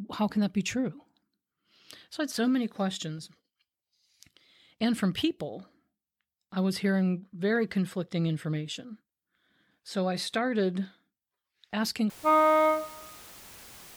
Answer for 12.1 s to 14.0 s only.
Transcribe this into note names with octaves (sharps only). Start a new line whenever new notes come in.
D#4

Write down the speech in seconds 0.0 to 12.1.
how can that be true? So I had so many questions. And from people, I was hearing very conflicting information. So I started asking